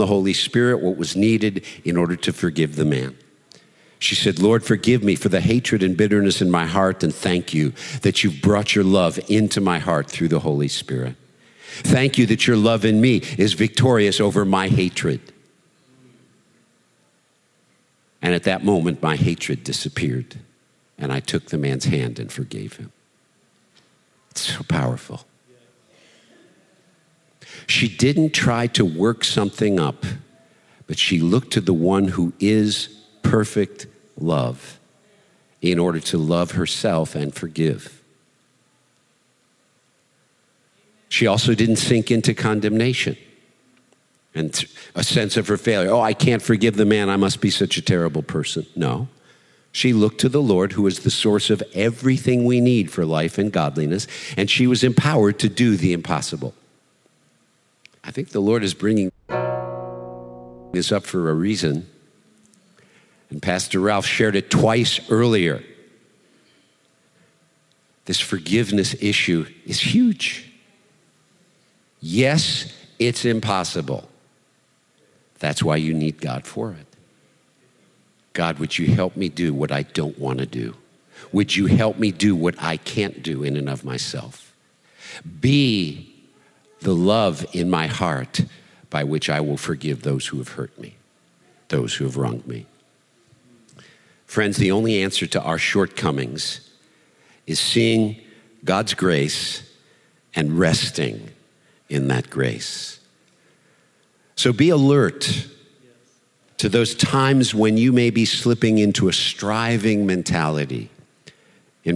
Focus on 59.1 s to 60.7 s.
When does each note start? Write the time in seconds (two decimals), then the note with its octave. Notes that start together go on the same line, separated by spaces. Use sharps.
59.29 B2 F#3 F4 B4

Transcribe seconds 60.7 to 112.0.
this up for a reason. And Pastor Ralph shared it twice earlier. This forgiveness issue is huge. Yes, it's impossible. That's why you need God for it. God, would you help me do what I don't want to do? Would you help me do what I can't do in and of myself? Be the love in my heart by which I will forgive those who have hurt me, those who have wronged me. Friends, the only answer to our shortcomings is seeing God's grace and resting in that grace. So be alert to those times when you may be slipping into a striving mentality in